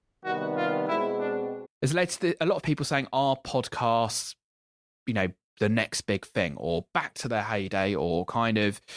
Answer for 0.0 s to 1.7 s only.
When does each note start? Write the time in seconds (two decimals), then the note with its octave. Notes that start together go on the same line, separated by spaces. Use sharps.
0.24 C3 D#3 G3 B3 F#4
0.57 F4
0.88 B2 G#3 C4 E4
1.20 D4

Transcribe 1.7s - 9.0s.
has led to the, a lot of people saying, "Are podcasts, you know, the next big thing, or back to their heyday, or kind of,